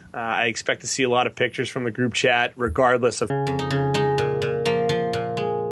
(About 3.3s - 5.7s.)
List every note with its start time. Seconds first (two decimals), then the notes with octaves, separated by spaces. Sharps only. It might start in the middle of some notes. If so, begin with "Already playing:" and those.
Already playing: C#3
3.47 F2
3.59 D#4
3.70 C#3
3.94 G#3 D#4
4.18 A#2
4.42 A#2
4.65 F3 A#3
4.89 F3
5.13 A#2
5.37 G#3